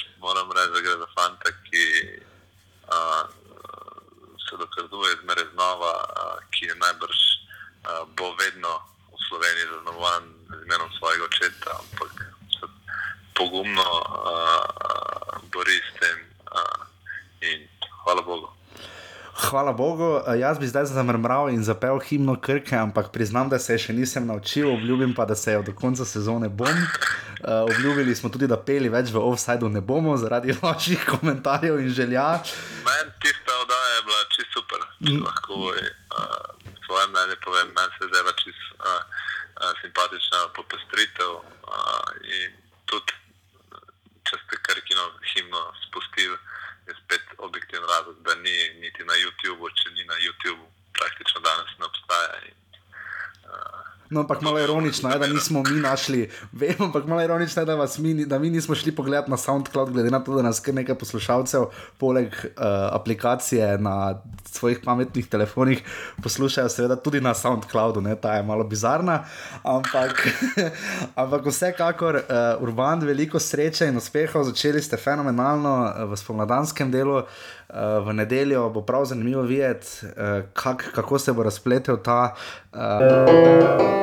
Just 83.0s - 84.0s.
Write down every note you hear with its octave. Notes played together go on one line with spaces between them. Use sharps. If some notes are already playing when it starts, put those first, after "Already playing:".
Already playing: C3
F2
E3
C#3
F2
G3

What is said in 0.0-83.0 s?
moram reči, da gre za fanta, ki. Uh, se dokazuje zmeraj znova, ki je najbrž bo vedno v Sloveniji zaznamovan z imenom svojega očeta, ampak se pogumno bori s tem in hvala Bogu. Hvala Bogu, jaz bi zdaj zamrmral in zapel himno Krke, ampak priznam, da se še nisem naučil, obljubim pa, da se jo do konca sezone bom. Uh, obljubili smo tudi, da peli več v offsajdu ne bomo zaradi vaših komentarjev in želja. Meni tista oddaja je bila čisto super, če lahko uh, svoje mnenje povem, meni se zdaj čisto uh, uh, simpatična popestritev uh, in tudi, če ste Krkino himno spustili je spet objektivni razlog, da ni niti na YouTubu, če ni na YouTubu, praktično danes ne obstaja. In, No, ampak malo ironično je, da nismo mi našli, vemo, ampak malo ironično je, da, mi, da mi nismo šli pogledat na SoundCloud, glede na to, da nas kar nekaj poslušalcev, poleg uh, aplikacije na svojih pametnih telefonih, poslušajo, seveda tudi na SoundCloudu, ne, ta je malo bizarna. Ampak, ampak vsekakor, uh, Urban, veliko sreče in uspehov, začeli ste fenomenalno uh, v spomladanskem delu. Uh, v nedeljo bo prav zanimivo videti, uh, kak, kako se bo razpletel ta uh,